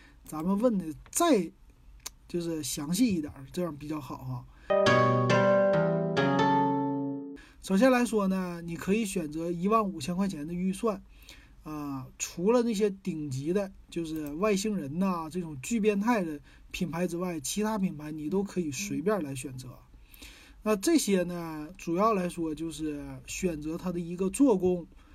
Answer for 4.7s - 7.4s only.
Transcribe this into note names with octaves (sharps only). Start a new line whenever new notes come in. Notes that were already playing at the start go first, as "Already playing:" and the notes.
Already playing: G3 D#5
B2 C#5
G3 C5
E2
C#3 F#3 G#4
A4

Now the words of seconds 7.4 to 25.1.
首先来说呢，你可以选择一万五千块钱的预算。啊，除了那些顶级的，就是外星人呐这种巨变态的品牌之外，其他品牌你都可以随便来选择。那这些呢，主要来说就是选择它的一个做工，